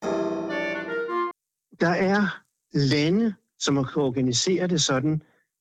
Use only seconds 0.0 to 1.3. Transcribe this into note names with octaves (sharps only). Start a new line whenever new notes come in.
A#1 E2 G2
D4 C#5 D5
D4
A#4
A#3 F4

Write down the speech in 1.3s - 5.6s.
Der er lande, som har organiseret det sådan,